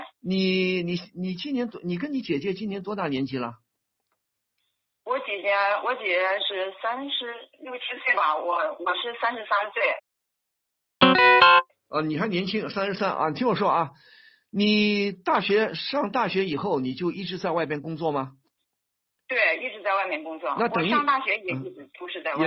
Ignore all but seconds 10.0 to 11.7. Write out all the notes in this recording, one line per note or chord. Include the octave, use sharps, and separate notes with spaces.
F#3 C4
F#4 B4
F#4 C5 A5 C6 F6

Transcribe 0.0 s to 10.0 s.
你你你今年多？你跟你姐姐今年多大年纪了？我姐姐，我姐姐是三十六七岁吧，我我是三十三岁。